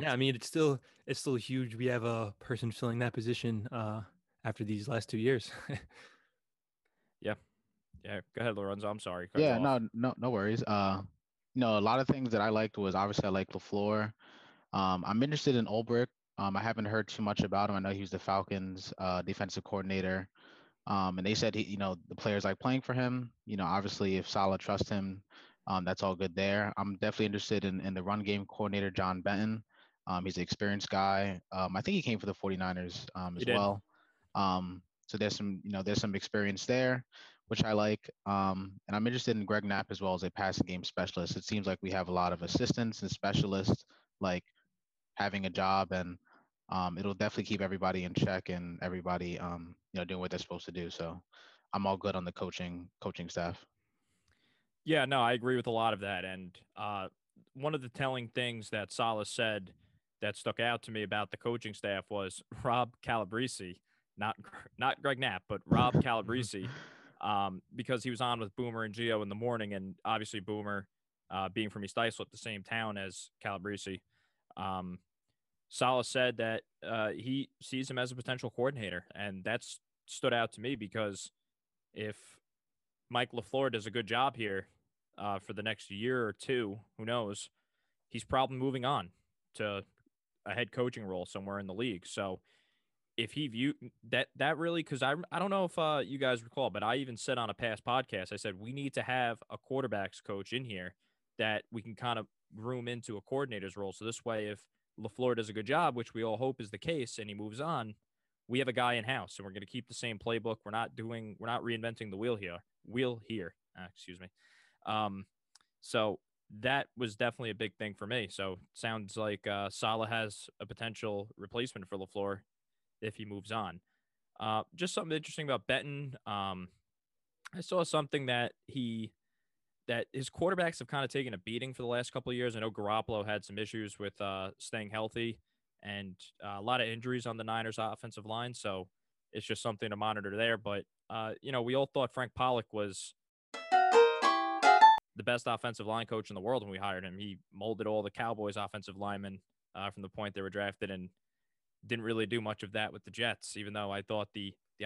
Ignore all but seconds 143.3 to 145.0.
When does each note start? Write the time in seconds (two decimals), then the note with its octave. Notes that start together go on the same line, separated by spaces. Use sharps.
143.54 E5
143.72 F#4 F5
143.92 A#4 C5 D#5
144.22 E4 G4 C6 C#6
144.63 F#4 G#4 E5 F5
144.81 A5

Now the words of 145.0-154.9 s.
the best offensive line coach in the world when we hired him. He molded all the Cowboys offensive linemen uh, from the point they were drafted and didn't really do much of that with the Jets, even though I thought the, the